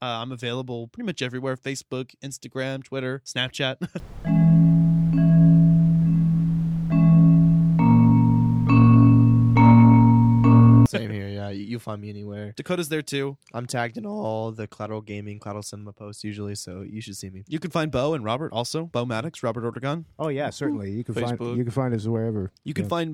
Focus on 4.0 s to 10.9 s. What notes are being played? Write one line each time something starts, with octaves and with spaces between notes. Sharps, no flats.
E3 G#3 C#4
E3 G#3 C#4
E3 G#3 C#4
E3 G#3 C#4
A#2 A#3 C#4
A#2 A#3 C#4
A#2 A#3 C#4
A#2 A#3 C#4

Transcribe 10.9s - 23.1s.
Same here. Yeah, you, you'll find me anywhere. Dakota's there too. I'm tagged in all the collateral gaming, collateral cinema posts usually, so you should see me. You can find Bo and Robert also. Bo Maddox, Robert Ortegon. oh yeah, certainly. You can Facebook. find you can find us wherever. You can yeah. find